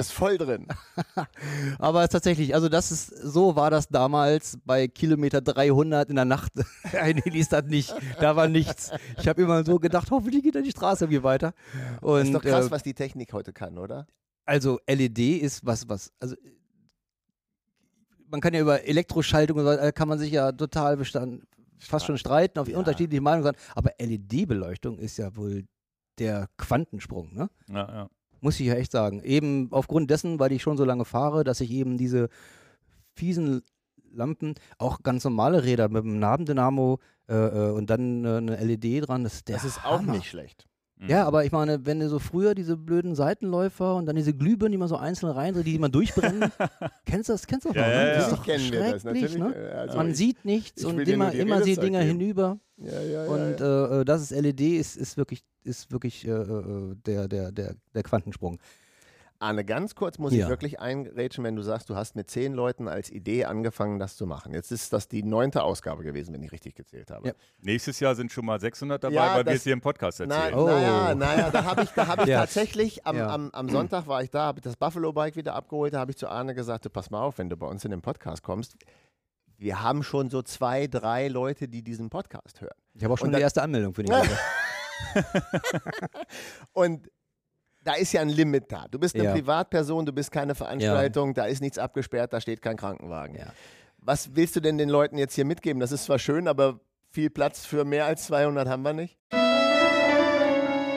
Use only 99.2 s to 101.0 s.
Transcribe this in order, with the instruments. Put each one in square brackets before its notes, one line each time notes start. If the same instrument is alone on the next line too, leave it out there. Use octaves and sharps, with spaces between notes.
[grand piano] B3 [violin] E5
[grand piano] C#4
D4
E4
D4
C#4
[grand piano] D4 [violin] D5
[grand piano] E4
D4
C#4
[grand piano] D4 [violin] C#5
[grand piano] C#4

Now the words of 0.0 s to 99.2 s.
bist voll drin. Aber es ist tatsächlich, also das ist, so war das damals bei Kilometer 300 in der Nacht. Ein Heli ist das nicht. Da war nichts. Ich habe immer so gedacht, hoffentlich geht da die Straße irgendwie weiter. Und, Das ist doch krass, äh, was die Technik heute kann, oder? Also LED ist was, was, also man kann ja über Elektroschaltung und so, kann man sich ja total bestand, fast schon streiten, auf Ja. unterschiedliche Meinungen sein, aber LED-Beleuchtung ist ja wohl der Quantensprung, ne? Ja, ja. Muss ich ja echt sagen. Eben aufgrund dessen, weil ich schon so lange fahre, dass ich eben diese fiesen Lampen, auch ganz normale Räder mit einem Nabendynamo äh, äh, und dann äh, eine LED dran, das ist der Das ist auch Hammer. nicht schlecht. Mhm. Ja, aber ich meine, wenn du so früher diese blöden Seitenläufer und dann diese Glühbirnen, die man so einzeln reindreht, die man durchbrennen, kennst du das? Kennst du doch Ja, noch, ja, ne? ja. Das ist doch Kennen wir das schrecklich, natürlich. ne? Äh, also man ich- sieht nichts ich und immer, immer die Dinger geben. hinüber. Ja, ja, Und ja. äh, äh, das ist LED ist, ist wirklich, ist wirklich äh, äh, der, der, der, der Quantensprung. Arne, ganz kurz muss ich Ja. wirklich einrätschen, wenn du sagst, du hast mit zehn Leuten als Idee angefangen, das zu machen. Jetzt ist das die neunte Ausgabe gewesen, wenn ich richtig gezählt habe. Ja. Nächstes Jahr sind schon mal 600 dabei, Ja, weil wir es hier im Podcast Na, erzählen. Oh. Naja, naja, da habe ich, da hab ich Ja. tatsächlich, am, Ja. am, am Sonntag war ich da, habe ich das Buffalo-Bike wieder abgeholt, da habe ich zu Arne gesagt, du pass mal auf, wenn du bei uns in den Podcast kommst, wir haben schon so zwei, drei Leute, die diesen Podcast hören. Ich habe auch schon Und die erste Anmeldung für den. Und da ist ja ein Limit da. Du bist eine Ja. Privatperson, du bist keine Veranstaltung, da ist nichts abgesperrt, da steht kein Krankenwagen. Ja. Was willst du denn den Leuten jetzt hier mitgeben? Das ist zwar schön, aber viel Platz für mehr als 200 haben wir nicht.